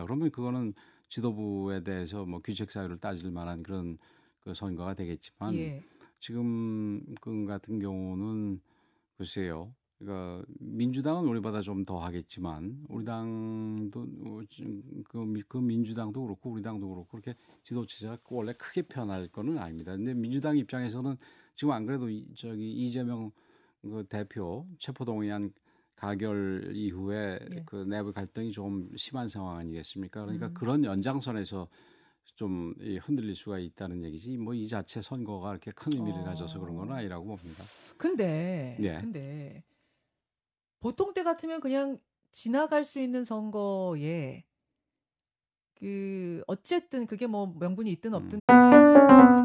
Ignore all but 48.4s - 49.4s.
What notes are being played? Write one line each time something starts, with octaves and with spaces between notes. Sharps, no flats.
B3
D4
C#4
C4
B3